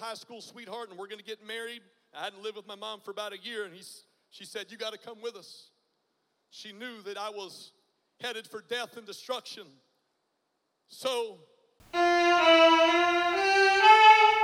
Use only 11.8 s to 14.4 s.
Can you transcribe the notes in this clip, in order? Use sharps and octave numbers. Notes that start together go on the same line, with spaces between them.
F4
E4
F4
G4
A4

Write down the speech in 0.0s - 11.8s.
high school sweetheart and we're going to get married. I hadn't lived with my mom for about a year and he's, she said, You got to come with us. She knew that I was headed for death and destruction. So,